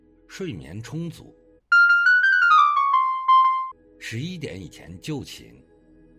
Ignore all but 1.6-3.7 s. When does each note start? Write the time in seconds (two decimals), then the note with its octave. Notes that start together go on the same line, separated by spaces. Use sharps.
1.72 F6
1.89 F6
2.06 F#6
2.23 G6
2.32 F#6
2.42 F6
2.50 D#6
2.58 D6
2.76 C#6
2.93 C6
3.28 C6
3.44 C6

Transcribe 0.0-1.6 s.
睡眠充足，